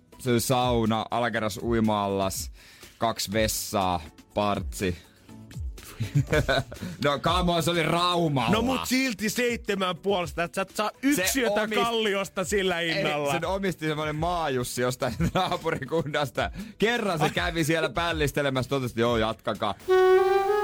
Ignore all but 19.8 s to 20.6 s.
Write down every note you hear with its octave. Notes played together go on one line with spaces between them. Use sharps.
F#4
G4
G#4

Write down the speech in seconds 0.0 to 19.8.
Se oli sauna, alakerras uimaallas, kaksi vessaa, partsi. No come on, se oli Raumalla. No mut silti seitsemän puolesta, että sä et saa yksiötä omist- kalliosta sillä hinnalla. Ei, sen omisti semmonen maajussi jostain naapurikunnasta. Kerran se kävi siellä pällistelemässä, totesi, että joo, jatkakaa.